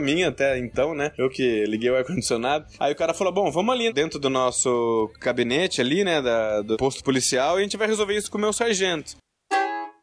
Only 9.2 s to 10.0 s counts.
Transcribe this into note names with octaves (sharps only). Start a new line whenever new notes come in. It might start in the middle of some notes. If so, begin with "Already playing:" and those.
E4 G4 G#4 C#5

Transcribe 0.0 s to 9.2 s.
minha até então, né? Eu que liguei o ar-condicionado. Aí o cara falou, bom, vamos ali dentro do nosso gabinete ali, né, da, do posto policial, e a gente vai resolver isso com o meu sargento.